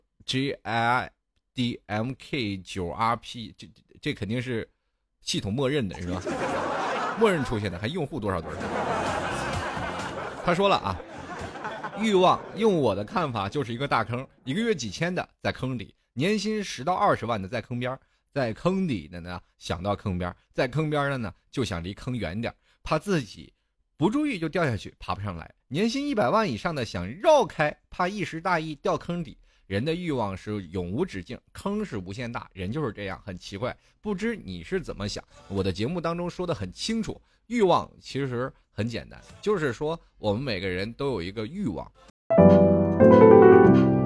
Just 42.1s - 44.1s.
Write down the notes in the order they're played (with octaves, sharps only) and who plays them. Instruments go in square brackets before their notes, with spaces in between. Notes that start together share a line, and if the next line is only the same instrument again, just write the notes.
[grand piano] E5
F#2 E3 G3 B3 D5
A2 F#3 A3 C4 C5
B4
A4
G4
F#4
G4
C2 C3 G3